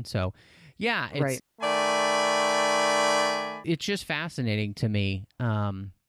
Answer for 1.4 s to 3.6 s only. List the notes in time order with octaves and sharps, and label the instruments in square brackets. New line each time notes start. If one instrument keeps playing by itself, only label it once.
[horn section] D#3 A3 D5 G#5 B5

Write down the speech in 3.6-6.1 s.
it's just fascinating to me um